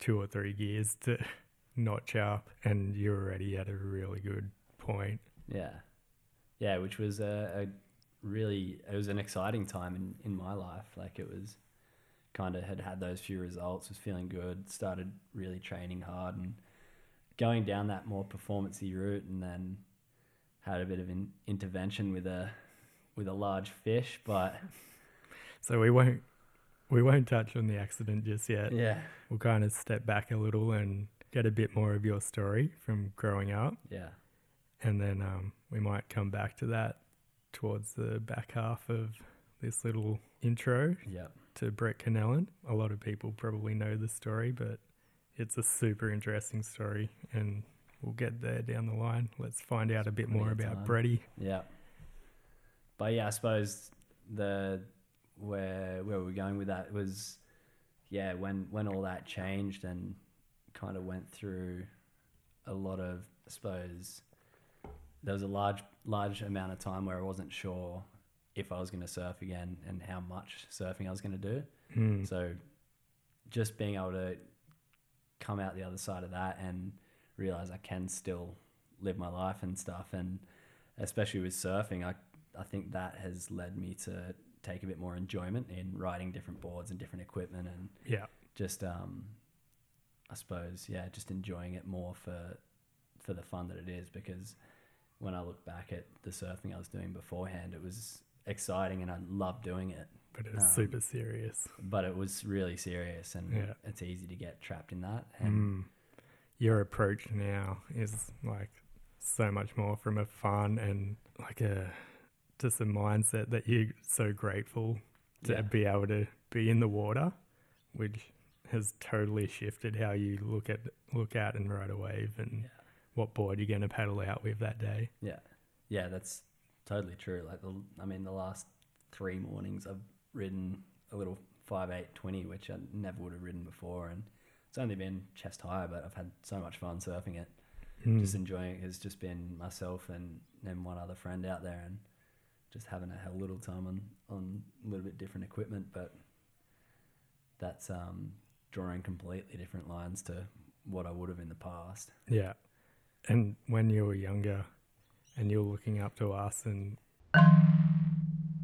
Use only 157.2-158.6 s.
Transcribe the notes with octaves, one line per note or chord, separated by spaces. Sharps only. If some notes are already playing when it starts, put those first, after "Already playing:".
D#3 F3 C6